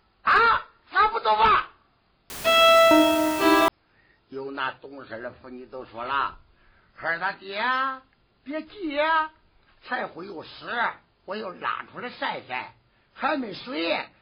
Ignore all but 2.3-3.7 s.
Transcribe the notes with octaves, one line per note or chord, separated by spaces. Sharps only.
E5
D#4
E4 G4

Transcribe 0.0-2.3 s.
啊！咋不走啊？